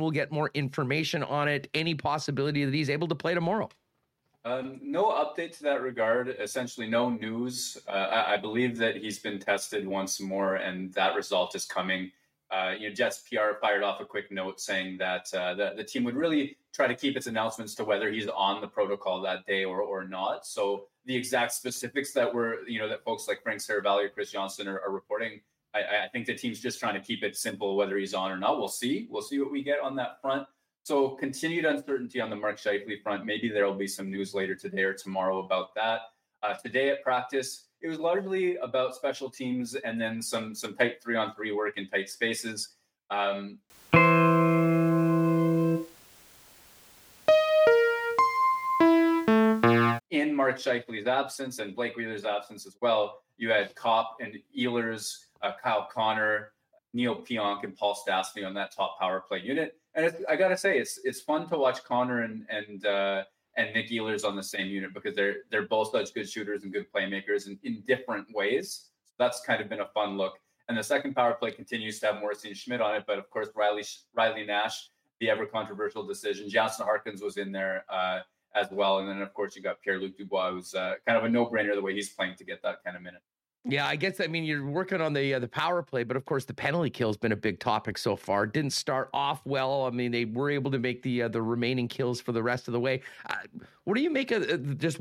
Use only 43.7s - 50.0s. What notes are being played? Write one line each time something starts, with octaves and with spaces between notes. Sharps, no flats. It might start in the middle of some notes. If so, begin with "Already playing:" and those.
E3 C5
D#5
A#4
C6
E4
A3
A#2